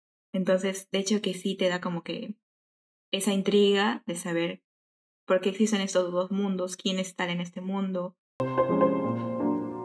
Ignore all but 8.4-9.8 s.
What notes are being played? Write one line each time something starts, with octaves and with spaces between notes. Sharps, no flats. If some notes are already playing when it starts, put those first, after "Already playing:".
Already playing: C3 C5
C5
F3 G#3 C#4
C5
A#2
F#3 A#3 D4